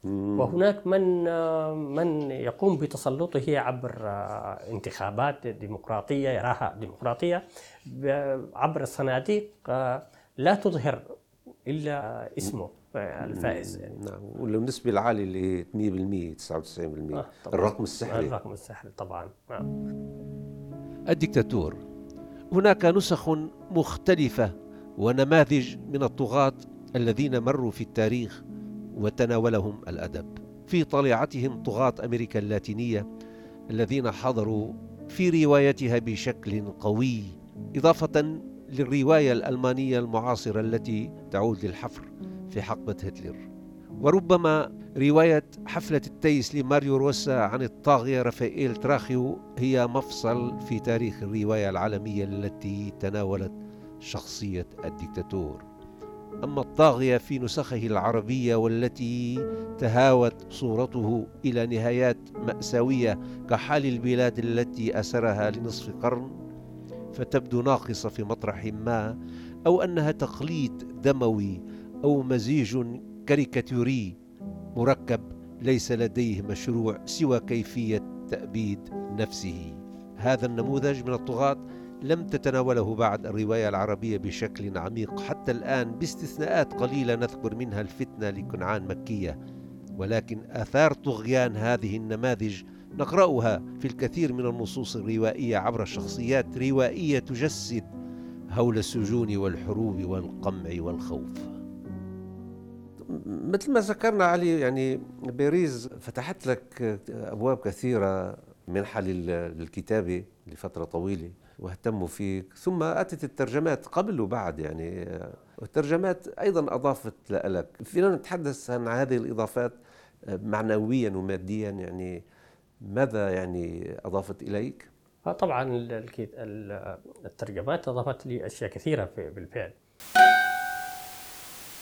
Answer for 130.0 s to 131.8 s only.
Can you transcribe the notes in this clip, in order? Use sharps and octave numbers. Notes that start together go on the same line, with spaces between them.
F#5 G5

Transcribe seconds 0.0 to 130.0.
وهناك من آه، من يقوم بتسلطه عبر آه، انتخابات ديمقراطية يراها ديمقراطية عبر صناديق لا تظهر إلا اسمه الفائز يعني. نعم. والنسبة العالية اللي هي 100% 99% آه الرقم السحري. الرقم السحري طبعا. نعم الدكتاتور هناك نسخ مختلفة ونماذج من الطغاة الذين مروا في التاريخ وتناولهم الأدب. في طليعتهم طغاة أمريكا اللاتينية الذين حضروا في روايتها بشكل قوي إضافة للرواية الألمانية المعاصرة التي تعود للحفر في حقبة هتلر. وربما رواية حفلة التيس لماريو روسا عن الطاغية رافائيل تراخيو هي مفصل في تاريخ الرواية العالمية التي تناولت شخصية الدكتاتور أما الطاغية في نسخه العربية والتي تهاوت صورته إلى نهايات مأساوية كحال البلاد التي أسرها لنصف قرن فتبدو ناقصة في مطرح ما أو أنها تقليد دموي أو مزيج كاريكاتوري. مركب ليس لديه مشروع سوى كيفية تأبيد نفسه. هذا النموذج من الطغاة لم تتناوله بعد الرواية العربية بشكل عميق. حتى الآن باستثناءات قليلة نذكر منها الفتنة لكنعان مكية. ولكن آثار طغيان هذه النماذج نقرأها في الكثير من النصوص الروائية عبر شخصيات روائية تجسد هول السجون والحروب والقمع والخوف. مثل ما ذكرنا علي يعني باريس فتحت لك أبواب كثيرة منحه للكتابه لفترة طويلة واهتموا فيك. ثم أتت الترجمات قبل وبعد يعني. والترجمات أيضا أضافت لك. فينا نتحدث عن هذه الإضافات معنويا وماديا يعني. ماذا يعني أضافت إليك؟ طبعا الترجمات أضافت لي أشياء كثيرة بالفعل.